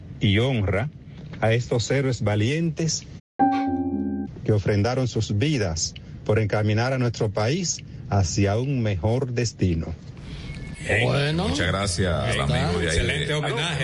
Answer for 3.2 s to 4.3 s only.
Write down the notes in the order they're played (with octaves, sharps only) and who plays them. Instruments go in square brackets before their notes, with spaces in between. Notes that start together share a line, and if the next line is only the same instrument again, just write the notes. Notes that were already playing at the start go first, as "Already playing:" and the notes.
[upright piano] C#4 G5
F2
G#3